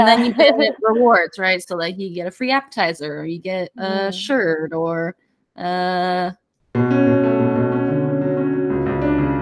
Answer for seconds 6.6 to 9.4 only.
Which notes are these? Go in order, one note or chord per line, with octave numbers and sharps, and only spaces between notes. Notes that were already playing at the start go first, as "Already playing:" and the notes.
B2
C#4
B2
A3
B2
B2
C#4
D3
C#4
F#3
C#4
F#3
C#2
C#2
D4
C#3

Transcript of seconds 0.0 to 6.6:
And then you get rewards, right? So like you get a free appetizer or you get a Mm. shirt or uh,